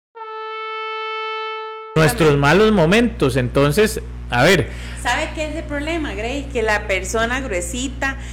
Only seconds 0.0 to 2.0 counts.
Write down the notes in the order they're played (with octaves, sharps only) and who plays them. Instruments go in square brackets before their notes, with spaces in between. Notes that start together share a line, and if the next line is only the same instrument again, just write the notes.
[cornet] A4